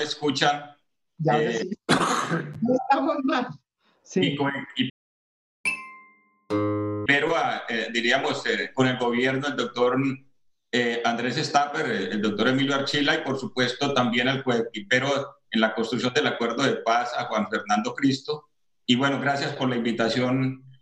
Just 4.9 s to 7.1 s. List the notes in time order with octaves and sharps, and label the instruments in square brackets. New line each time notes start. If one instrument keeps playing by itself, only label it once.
[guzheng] C6 [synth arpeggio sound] D7 E7
[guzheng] G#2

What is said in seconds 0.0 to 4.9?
escuchan. Ya eh, no estamos mal. Sí. Y,